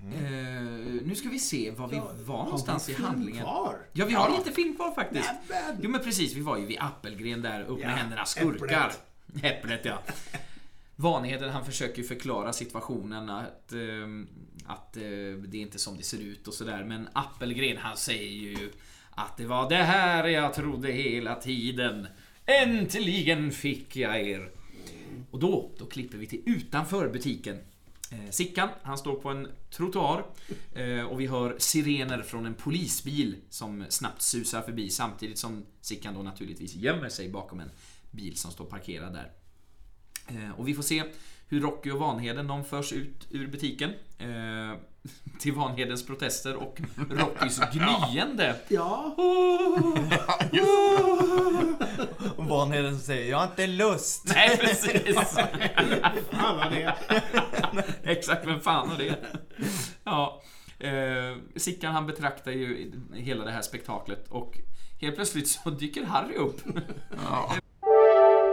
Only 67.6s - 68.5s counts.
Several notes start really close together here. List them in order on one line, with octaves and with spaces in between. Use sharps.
G4 A4 D5 E5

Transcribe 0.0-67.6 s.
Eh, nu ska vi se var vi var någonstans i handlingen. Kvar? Ja, vi har Ja. lite film kvar faktiskt. Nämen! Jo men precis, vi var ju vid Appelgren där, upp med Ja, händerna skurkar. äpplet. Äpplet ja. Vanheden han försöker ju förklara situationen att, ehm, att eh, det är inte som det ser ut och sådär. Men Appelgren han säger ju att det var det här jag trodde hela tiden. Äntligen fick jag er. Och då, då klipper vi till utanför butiken. Eh, Sickan, han står på en trottoar eh, och vi hör sirener från en polisbil som snabbt susar förbi samtidigt som Sickan då naturligtvis gömmer sig bakom en bil som står parkerad där. Eh, och vi får se hur Rocky och Vanheden de förs ut ur butiken. Eh, till Vanhedens protester och Rockys gnyende. Ja. Och Vanheden som säger 'Jag har inte lust' Nej, precis! Fan det. Exakt, vem fan har det? Ja. Eh, Sickan han betraktar ju hela det här spektaklet och helt plötsligt så dyker Harry upp Ja.